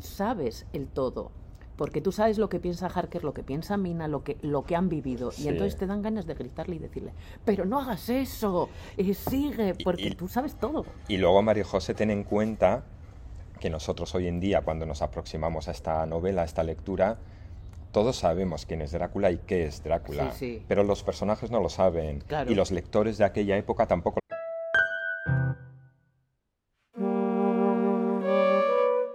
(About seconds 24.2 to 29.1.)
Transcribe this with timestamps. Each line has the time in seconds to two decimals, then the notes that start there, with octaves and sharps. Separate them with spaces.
24.30 E5 G#6 B6
24.74 F#6 G6
25.26 E2 C3
26.97 G3 A#3
28.23 C#5 D5
28.67 B4